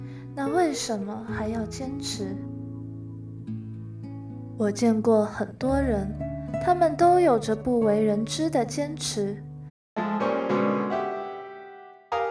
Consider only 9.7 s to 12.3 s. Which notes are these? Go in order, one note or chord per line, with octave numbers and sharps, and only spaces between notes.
F3 G#3 A3
A#2 G3 C#4 A#4 C5 C#6
B2 D3 G#3 B3 C#4
G4 E5 F#5
G4 A#4 F5 G#5 A#5 D#6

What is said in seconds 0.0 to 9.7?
那为什么还要坚持？我见过很多人，他们都有着不为人知的坚持，